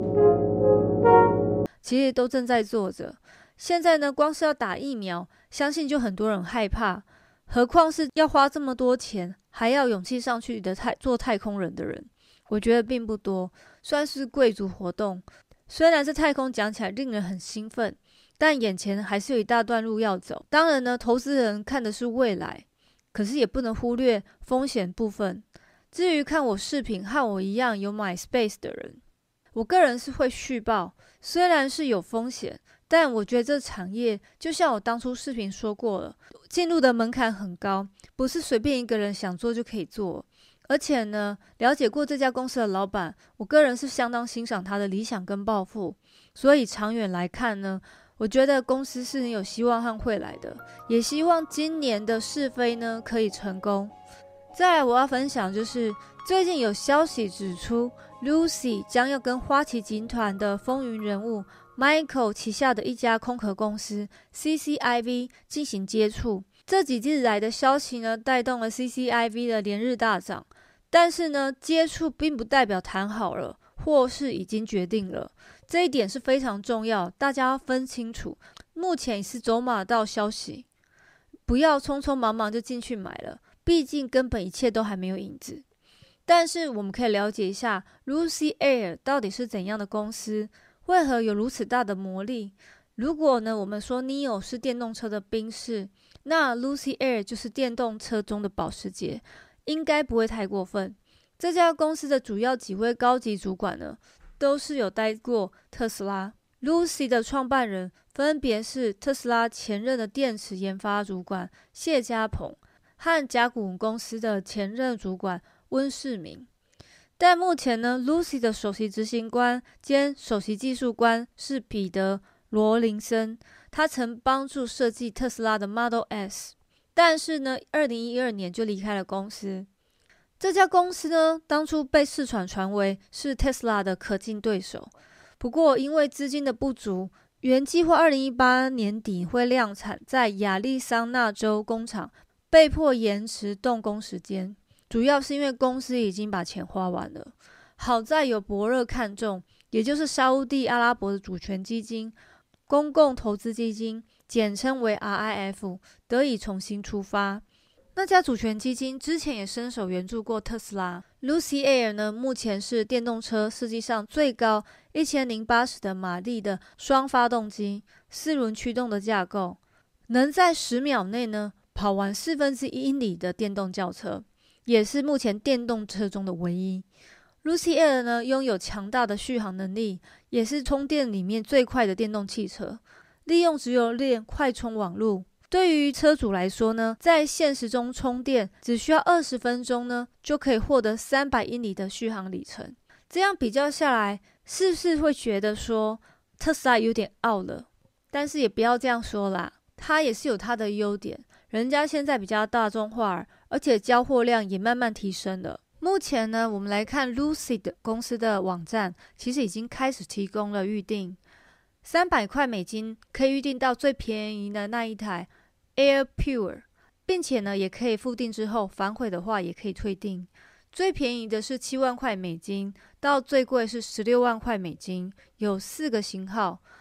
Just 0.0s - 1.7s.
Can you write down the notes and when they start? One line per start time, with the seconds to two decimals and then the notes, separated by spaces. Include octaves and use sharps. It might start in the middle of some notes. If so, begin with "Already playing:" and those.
Already playing: A#1 G#2 F#3
0.15 F4 G#4
0.60 G#4 C5
1.04 F#4 A#4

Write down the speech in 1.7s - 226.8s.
其实都正在做着。现在呢，光是要打疫苗，相信就很多人害怕，何况是要花这么多钱，还要勇气上去的太做太空人的人，我觉得并不多，算是贵族活动。虽然这太空讲起来令人很兴奋，但眼前还是有一大段路要走。当然呢，投资人看的是未来，可是也不能忽略风险部分。至于看我视频和我一样有买 Space 的人，我个人是会续报，虽然是有风险，但我觉得这产业就像我当初视频说过了，进入的门槛很高，不是随便一个人想做就可以做。而且呢，了解过这家公司的老板，我个人是相当欣赏他的理想跟抱负，所以长远来看呢，我觉得公司是很有希望和会来的，也希望今年的试飞呢可以成功。再来，我要分享就是最近有消息指出，Lucy 将要跟花旗集团的风云人物 Michael 旗下的一家空壳公司 CCIV 进行接触。这几日来的消息呢，带动了 CCIV 的连日大涨。但是呢，接触并不代表谈好了，或是已经决定了。这一点是非常重要，大家要分清楚。目前是走马道消息，不要匆匆忙忙就进去买了。毕竟根本一切都还没有影子。但是我们可以了解一下 Lucy Air 到底是怎样的公司，为何有如此大的魔力？如果呢，我们说 Neo 是电动车的宾士，那 Lucy Air 就是电动车中的保时捷，应该不会太过分。这家公司的主要几位高级主管呢，都是有待过特斯拉。Lucy 的创办人分别是特斯拉前任的电池研发主管谢家鹏 和甲骨文公司的前任主管。温世明，但目前呢，Lucy 的首席执行官兼首席技术官是彼得罗林森，他曾帮助设计特斯拉的 Model S，但是呢，二零一二年就离开了公司。这家公司呢，当初被市传传为是特斯拉的可敬对手，不过因为资金的不足，原计划二零一八年底会量产在亚利桑那州工厂，被迫延迟动工时间。主要是因为公司已经把钱花完了，好在有伯乐看中，也就是沙地阿拉伯的主权基金—— 公共投资基金，简称为 RIF，得以重新出发。那家主权基金之前也伸手援助过特斯拉。Lucy Air 呢，目前是电动车世界上最高 一千零八十的马力的双发动机、四轮驱动的架构，能在十秒内呢跑完四分之一英里的电动轿车。也是目前电动车中的唯一。Lucy Air 呢，拥有强大的续航能力，也是充电里面最快的电动汽车。利用直流链快充网络，对于车主来说呢，在现实中充电只需要二十分钟呢，就可以获得三百英里的续航里程。这样比较下来，是不是会觉得说特斯拉有点傲了？但是也不要这样说啦，它也是有它的优点。人家现在比较大众化，而且交货量也慢慢提升了。目前呢，我们来看 Lucid 公司的网站，其实已经开始提供了预定，三百块美金可以预定到最便宜的那一台 Air Pure，并且呢，也可以付定之后反悔的话也可以退订。最便宜的是七万块美金，到最贵是十六万块美金，有四个型号，